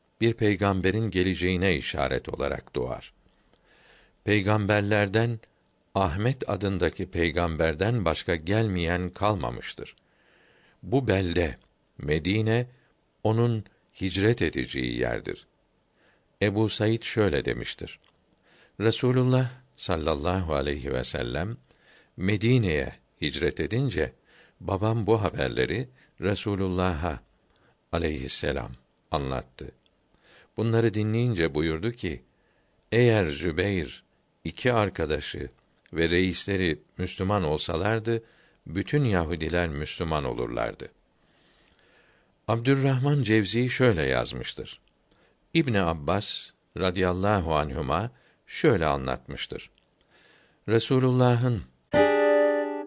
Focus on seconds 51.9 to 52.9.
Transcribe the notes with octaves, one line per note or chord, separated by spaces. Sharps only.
D4 G4 G#4 D5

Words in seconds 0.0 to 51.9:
bir peygamberin geleceğine işaret olarak doğar. Peygamberlerden Ahmet adındaki peygamberden başka gelmeyen kalmamıştır. Bu belde Medine onun hicret edeceği yerdir. Ebu Said şöyle demiştir. Resulullah sallallahu aleyhi ve sellem Medine'ye hicret edince babam bu haberleri Resulullah'a aleyhisselam anlattı. Bunları dinleyince buyurdu ki: Eğer Zübeyr iki arkadaşı ve reisleri Müslüman olsalardı, bütün Yahudiler Müslüman olurlardı. Abdurrahman Cevzi şöyle yazmıştır. İbn Abbas radıyallahu anhuma şöyle anlatmıştır. Resulullah'ın